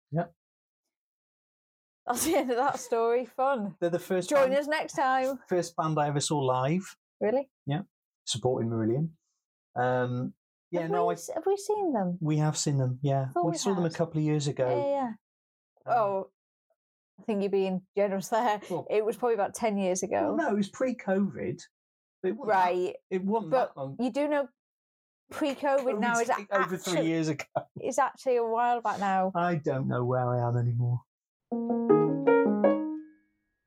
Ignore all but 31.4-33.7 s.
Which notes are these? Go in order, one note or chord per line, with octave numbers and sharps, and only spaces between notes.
A#3
A#3
D#3 G#4
C#4
C#4 A#4
G#3
D#4 C#5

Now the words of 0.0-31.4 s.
Yep. That's the end of that story. Fun. They're the first Join band, us next time. first band I ever saw live, Really? Yeah. Supporting Marillion. Um, yeah, have no, we, I, have we seen them? we have seen them. Yeah, we we saw them a couple of years ago. yeah. yeah. Um, Oh, I think you're being generous there. Well- It was probably about 10 years well, ago. no, it was pre-COVID. It wasn't that- Right. it wasn't But that long. You do know pre COVID now is over three years ago. It's actually a while back now. I don't know where I am anymore.